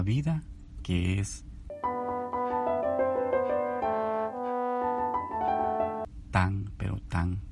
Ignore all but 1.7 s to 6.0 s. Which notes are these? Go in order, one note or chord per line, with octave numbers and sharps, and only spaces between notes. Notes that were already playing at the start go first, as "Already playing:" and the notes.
Already playing: D5
B3 B5
B5
B3 B5
A5
E5
C4 D5
C5
B4
B3 C5
D5
A3 G5
B3
A5
A5
B5
A3 A5
F#5
G5
G5
F#5
E5